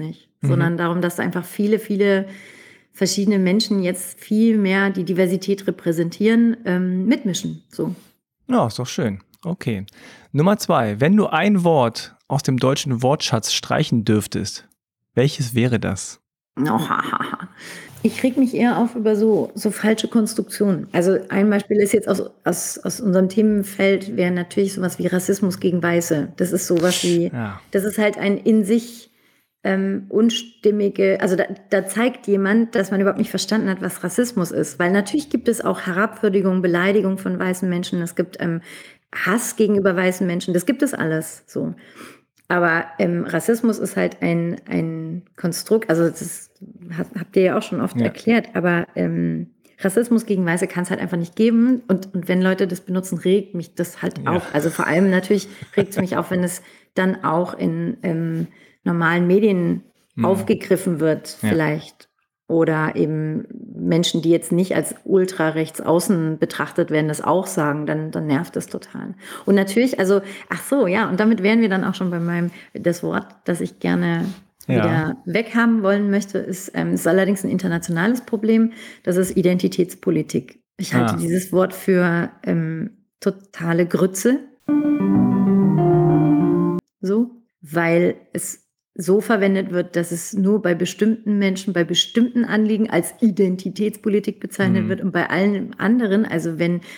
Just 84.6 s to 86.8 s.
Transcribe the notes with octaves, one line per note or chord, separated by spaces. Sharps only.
D4
D4
G3
B2
G3
G3
D#3
F4
D#3
D4
D4
F3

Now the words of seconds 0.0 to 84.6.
nicht. Mhm. Sondern darum, dass einfach viele, viele verschiedene Menschen jetzt viel mehr die Diversität repräsentieren, ähm, mitmischen. So. Ja, ist doch schön. Okay. Nummer zwei. Wenn du ein Wort aus dem deutschen Wortschatz streichen dürftest, welches wäre das? Ich reg mich eher auf über so, so falsche Konstruktionen. Also ein Beispiel ist jetzt aus, aus, aus unserem Themenfeld wäre natürlich sowas wie Rassismus gegen Weiße. Das ist sowas wie, ja. das ist halt ein in sich ähm, unstimmige, also da, da zeigt jemand, dass man überhaupt nicht verstanden hat, was Rassismus ist. Weil natürlich gibt es auch Herabwürdigung, Beleidigung von weißen Menschen, es gibt ähm, Hass gegenüber weißen Menschen, das gibt es alles so. Aber ähm, Rassismus ist halt ein, ein Konstrukt, also das habt ihr ja auch schon oft ja. erklärt, aber ähm, Rassismus gegen Weiße kann es halt einfach nicht geben. Und, und wenn Leute das benutzen, regt mich das halt ja. auf. Also vor allem natürlich regt es mich auf, wenn es dann auch in ähm, normalen Medien mhm. aufgegriffen wird, vielleicht oder eben Menschen, die jetzt nicht als ultra rechts außen betrachtet werden, das auch sagen, dann, dann nervt das total. Und natürlich, also, ach so, ja, und damit wären wir dann auch schon bei meinem, das Wort, das ich gerne ja. wieder weghaben wollen möchte, ist, ähm, ist allerdings ein internationales Problem, das ist Identitätspolitik. Ich halte ah. dieses Wort für ähm, totale Grütze,